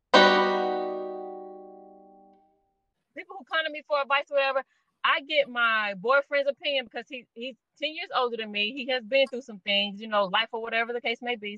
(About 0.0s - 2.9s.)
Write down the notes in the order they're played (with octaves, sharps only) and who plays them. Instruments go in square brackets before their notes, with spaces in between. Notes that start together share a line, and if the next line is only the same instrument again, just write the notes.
[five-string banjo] G3 B3 D#4 F#4 G4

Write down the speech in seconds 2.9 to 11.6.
people who come to me for advice or whatever. I get my boyfriend's opinion because he he's ten years older than me. He has been through some things, you know, life or whatever the case may be.